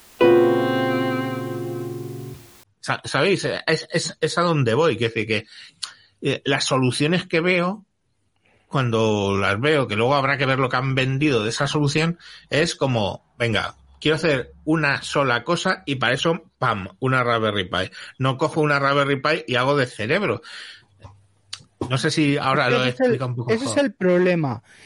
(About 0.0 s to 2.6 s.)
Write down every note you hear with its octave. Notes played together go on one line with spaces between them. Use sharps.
A#2 C#3 C4 F4 F#4 B4